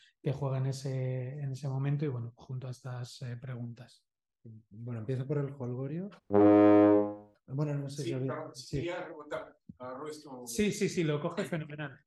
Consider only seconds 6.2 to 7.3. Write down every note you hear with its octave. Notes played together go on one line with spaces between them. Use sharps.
G#2